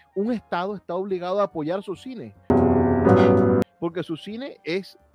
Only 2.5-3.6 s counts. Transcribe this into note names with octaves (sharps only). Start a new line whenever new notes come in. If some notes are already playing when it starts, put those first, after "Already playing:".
Already playing: F#1 E2 C3 F#3
A1 G2 F#3 B3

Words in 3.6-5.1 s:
porque su cine es,